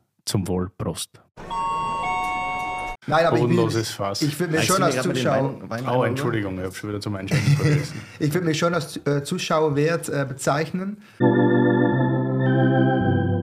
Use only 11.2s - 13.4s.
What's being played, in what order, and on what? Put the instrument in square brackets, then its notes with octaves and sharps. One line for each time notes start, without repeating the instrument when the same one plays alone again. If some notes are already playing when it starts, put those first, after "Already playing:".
Already playing: [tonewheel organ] B2 G3 B3 D4 F4 A5
C3 G3 C4 E4
A5
G5
G2 F3 B3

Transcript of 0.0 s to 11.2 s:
Zum Wohl, Prost. Nein, aber Bodenloses Fass. ich will mir schon als Zuschauer, Oh, Entschuldigung, ich habe schon wieder zum Einschalten vergessen. ich will mich schon als äh, Zuschauerwert äh, bezeichnen.